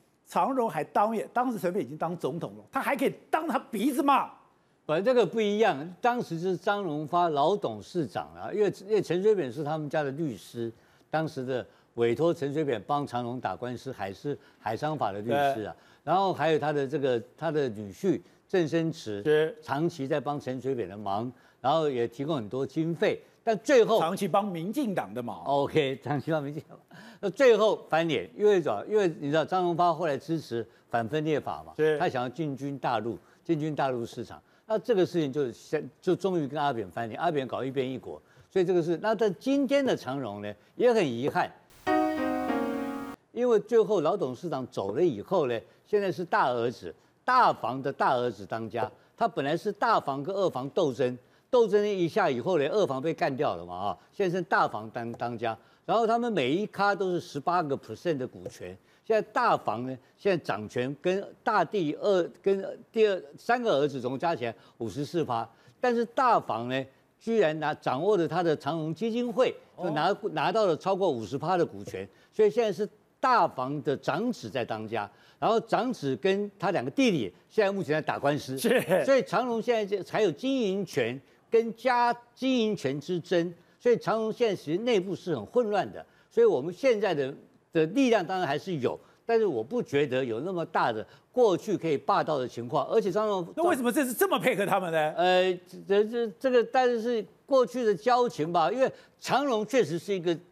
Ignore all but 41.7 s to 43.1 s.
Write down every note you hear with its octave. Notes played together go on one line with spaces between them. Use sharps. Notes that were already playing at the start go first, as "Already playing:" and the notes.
D#4 F#4
C4 D#4
A#3 C#4